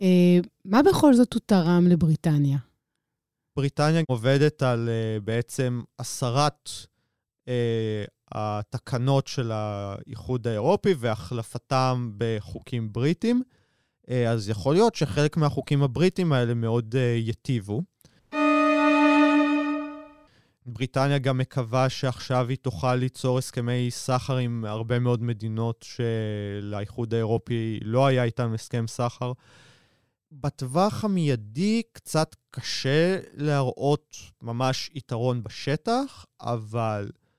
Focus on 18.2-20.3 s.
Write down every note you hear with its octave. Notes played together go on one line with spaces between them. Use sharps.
D4 D#5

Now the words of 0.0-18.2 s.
מה בכל זאת הוא תרם לבריטניה? בריטניה עובדת על אה, בעצם הסרת אה, התקנות של האיחוד האירופי והחלפתם בחוקים בריטים. אה, אז יכול להיות שחלק מהחוקים הבריטים האלה מאוד אה, יטיבו.